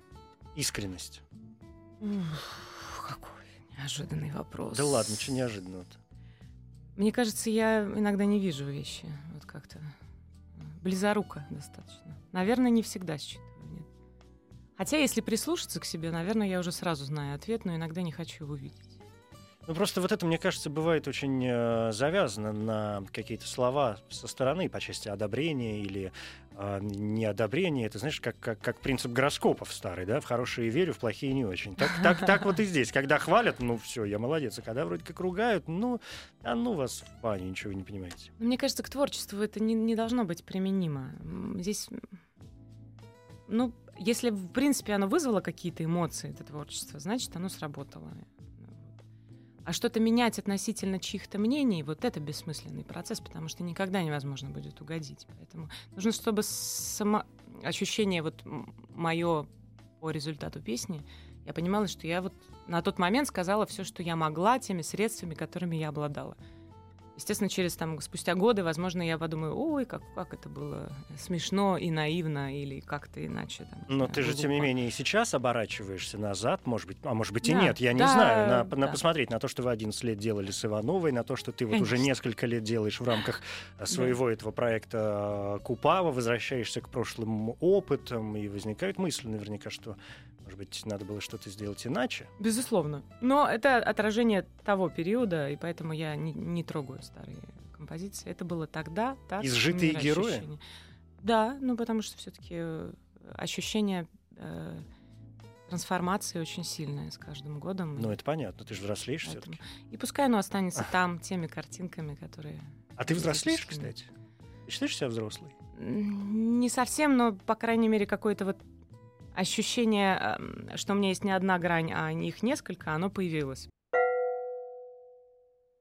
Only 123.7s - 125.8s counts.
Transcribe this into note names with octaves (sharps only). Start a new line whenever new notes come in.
B4 F5 F#5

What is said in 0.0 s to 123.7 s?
Искренность. ух, какой неожиданный вопрос. Да ладно, что неожиданного-то. Мне кажется, я иногда не вижу вещи. Вот как-то близоруко достаточно. Наверное, не всегда считываю, нет. Хотя, если прислушаться к себе, наверное, я уже сразу знаю ответ, но иногда не хочу его видеть. Ну, просто вот это, мне кажется, бывает очень э, завязано на какие-то слова со стороны по части одобрения или э, неодобрения. Это, знаешь, как, как, как принцип гороскопов старый, да? В хорошие верю, в плохие не очень. Так, так, так вот и здесь. Когда хвалят, ну, все, я молодец. А когда вроде как ругают, ну, а ну вас в баню, ничего вы не понимаете. Мне кажется, к творчеству это не, не должно быть применимо. Здесь, ну, если, в принципе, оно вызвало какие-то эмоции, это творчество, значит, оно сработало. А что-то менять относительно чьих-то мнений, вот это бессмысленный процесс, потому что никогда невозможно будет угодить. Поэтому нужно, чтобы само ощущение вот мое по результату песни, я понимала, что я вот на тот момент сказала все, что я могла теми средствами, которыми я обладала. Естественно, через там спустя годы, возможно, я подумаю, ой, как, как это было смешно и наивно, или как-то иначе. Там, Но знаю, ты же, тем не глупо. менее, и сейчас оборачиваешься назад, может быть, а может быть и Да, нет, я не да, знаю, на, на да. посмотреть на то, что вы 11 лет делали с Ивановой, на то, что ты вот уже Конечно. несколько лет делаешь в рамках э, своего этого проекта э, Купава, возвращаешься к прошлым опытам, и возникает мысль наверняка, что, может быть, надо было что-то сделать иначе. Безусловно. Но это отражение того периода, и поэтому я не, не трогаю старые композиции. Это было тогда, так. Изжитые герои? ощущений. Да, ну потому что все-таки ощущение э, трансформации очень сильное с каждым годом. Ну, это понятно, ты же взрослеешь все-таки. И пускай оно останется там, теми картинками, которые... А ты взрослеешь, кстати? Ты считаешь себя взрослой? Не совсем, но, по крайней мере, какое-то вот ощущение, эм, что у меня есть не одна грань, а их несколько, оно появилось в